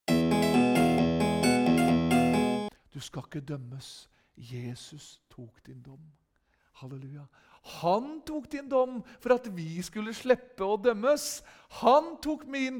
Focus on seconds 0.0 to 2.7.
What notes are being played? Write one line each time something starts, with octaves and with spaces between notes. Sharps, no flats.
E2 E5
G#3
E5
B2
E2 F5
E2
G#3
B2 F#5
E2
F5
E2
B2 F5
G#3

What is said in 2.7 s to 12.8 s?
du skal ikke dømmes. Jesus tok din dom. Halleluja. Han tok din dom for at vi skulle slippe å dømmes. Han tok min